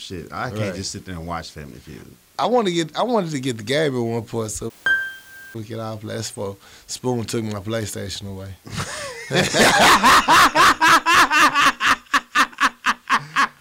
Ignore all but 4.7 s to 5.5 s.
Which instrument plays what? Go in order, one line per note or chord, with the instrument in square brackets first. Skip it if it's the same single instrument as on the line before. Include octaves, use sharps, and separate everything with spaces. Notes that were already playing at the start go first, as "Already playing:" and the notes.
[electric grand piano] G6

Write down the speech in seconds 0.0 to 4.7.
shit. I can't Right. just sit there and watch Family Feud. I want to get. I wanted to get the game at one point so